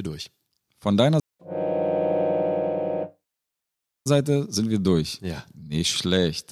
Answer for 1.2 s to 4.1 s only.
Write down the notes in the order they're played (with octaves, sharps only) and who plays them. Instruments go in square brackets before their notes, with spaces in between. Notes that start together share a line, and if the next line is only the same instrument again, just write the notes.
[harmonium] G2 D#3 F3 F#3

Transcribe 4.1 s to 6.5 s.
Seite sind wir durch. Ja. Nicht schlecht.